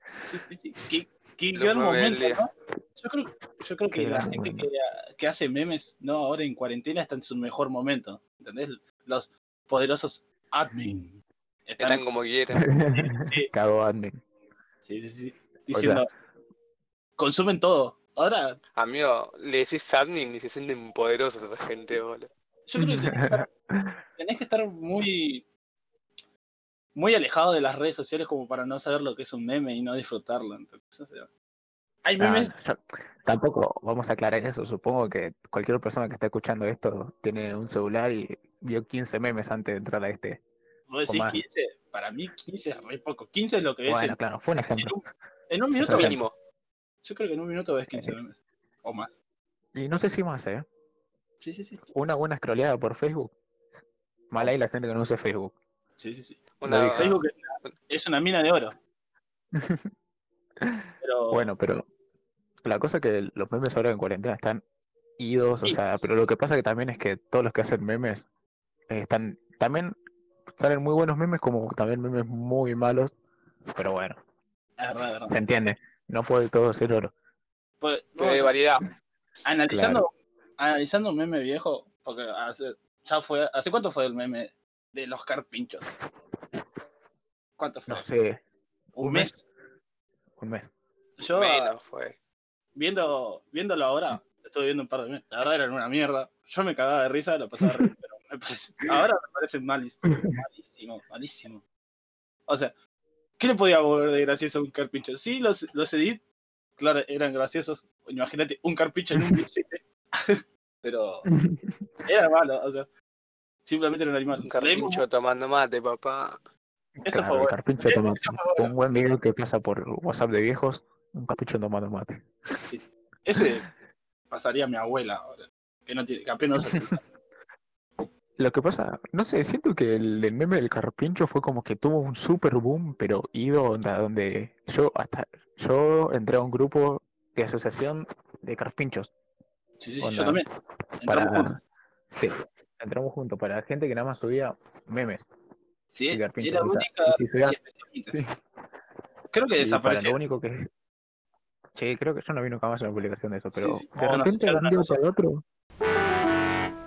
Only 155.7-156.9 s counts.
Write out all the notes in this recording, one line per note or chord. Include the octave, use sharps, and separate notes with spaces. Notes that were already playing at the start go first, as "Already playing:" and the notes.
F#2 E3 G3 B3 A4
G4
F#4
F#2 C#3 F#3 A3 E4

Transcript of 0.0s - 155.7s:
Sí, sí, sí. Qué, qué memes del momento. Yo creo, yo creo que Qué la gente que, que hace memes, no, ahora en cuarentena está en su mejor momento. ¿Entendés? Los poderosos admin. Están Están, como quieren. sí, Cago admin. sí, sí, sí, diciendo, sea- consumen todo. Ahora, Amigo, le decís admin y se sienten poderosos esa gente, boludo. yo creo que tenés que estar muy, muy alejado de las redes sociales como para no saber lo que es un meme y no disfrutarlo. Entonces, o sea, hay memes, tampoco vamos a aclarar eso. Supongo que cualquier persona que está escuchando esto tiene un celular y vio 15 memes antes de entrar a este. vos decís más. 15, para mí 15 es re poco. 15 es lo que es Bueno, en, claro, fue un en ejemplo. un, en un minuto. Mínimo. Yo creo que en un minuto ves 15 memes. O más. Y no sé si más, ¿eh? Sí, sí, sí. Una buena scrolleada por Facebook. Mal ahí la gente que no usa Facebook. Sí, sí, sí. Una. Facebook es una, mina de oro. Pero Bueno, pero la cosa es que los memes ahora en cuarentena están idos, o sea, pero lo que pasa que también es que todos los que hacen memes eh, están, también salen muy buenos memes como también memes muy malos, pero bueno, es verdad, es verdad. se entiende, no puede todo ser oro. Pues, de variedad. analizando, analizando un meme viejo, porque hace, ya fue, ¿hace cuánto fue el meme de los carpinchos? ¿Cuánto fue? No sé, ¿Un un mes? un mes. Yo, Menos fue. viendo, viéndolo ahora, estuve viendo un par de memes, la verdad eran una mierda. Yo me cagaba de risa, lo pasaba re, pero me parece- ahora me parece malísimo, malísimo, malísimo. O sea, ¿qué le podía volver de gracioso a un carpincho? Sí, los, los edit, claro, eran graciosos. Imagínate, un carpincho en un billete. pero era malo, o sea, simplemente era un animal. Un carpincho tomando mate, papá. Eso Claro, fue el bueno. carpincho tomando eso fue bueno. Un buen video que pasa por WhatsApp de viejos, un carpincho tomando mate. Sí. Ese pasaría a mi abuela ahora, que no tiene, que apenas. Lo que pasa, no sé, siento que el, el meme del carpincho fue como que tuvo un super boom, pero ido onda, donde yo hasta yo entré a un grupo de asociación de carpinchos Sí, sí, sí, yo también. para Entramos sí, entramos juntos para gente que nada más subía memes Sí, era sea, única y subía-. Creo que desapareció. lo único que Sí, creo que yo no vi nunca más una publicación de eso, pero sí. de Oh, nos repente de un día para el otro,